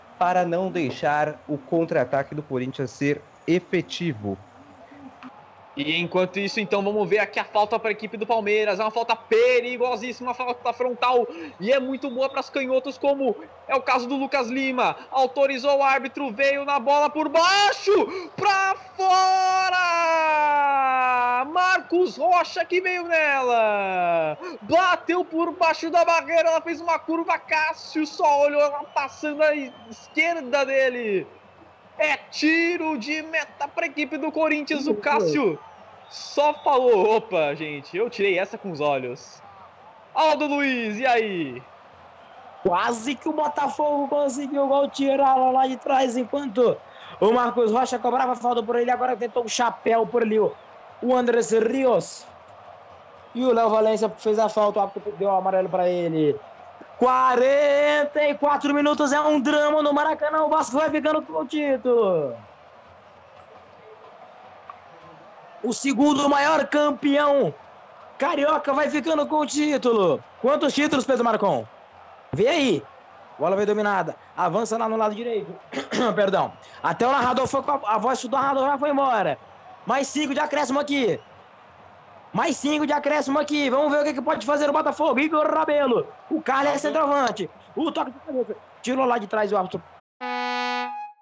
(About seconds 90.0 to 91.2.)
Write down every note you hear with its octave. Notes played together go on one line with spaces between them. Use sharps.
B3 G#5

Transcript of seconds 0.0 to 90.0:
para não deixar o contra-ataque do Corinthians ser efetivo. E enquanto isso, então, vamos ver aqui a falta para a equipe do Palmeiras. É uma falta perigosíssima, uma falta frontal. E é muito boa para os canhotos, como é o caso do Lucas Lima. Autorizou o árbitro, veio na bola por baixo, para fora! Marcos Rocha que veio nela. Bateu por baixo da barreira, ela fez uma curva. Cássio só olhou ela passando à esquerda dele. É tiro de meta para a equipe do Corinthians. O Cássio só falou: opa, gente, eu tirei essa com os olhos. Aldo Luiz, e aí? Quase que o Botafogo conseguiu o gol tirar lá de trás, enquanto o Marcos Rocha cobrava falta por ele, agora tentou um chapéu por ali. o Andrés Rios. E o Léo Valência fez a falta, o árbitro deu o amarelo para ele. 44 minutos, é um drama no Maracanã. O Vasco vai ficando com o título. O segundo maior campeão carioca vai ficando com o título. Quantos títulos, Pedro Marcon? Vê aí. Bola veio dominada. Avança lá no lado direito. Perdão. Até o narrador foi com a, a voz do narrador já foi embora. Mais cinco de acréscimo aqui. Mais cinco de acréscimo aqui. Vamos ver o que, que pode fazer o Botafogo. Igor Rabelo. O Carlos é centroavante. O toque de cabeça. Tirou lá de trás o árbitro.